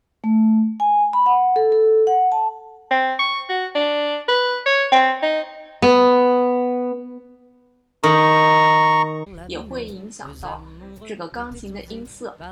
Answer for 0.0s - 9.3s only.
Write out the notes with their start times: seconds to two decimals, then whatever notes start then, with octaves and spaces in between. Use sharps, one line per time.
0.24 A3
0.80 G#5
1.13 B5
1.26 F#5
1.56 A4
1.72 A4
2.07 F#5
2.32 A5
2.91 C4
3.19 C#6
3.49 F#4
3.75 D4
4.28 B4
4.66 C#5
4.92 C4
5.23 D#4
5.82 B3
8.03 D#3 A#5 C#6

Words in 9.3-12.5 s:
也会影响到这个钢琴的音色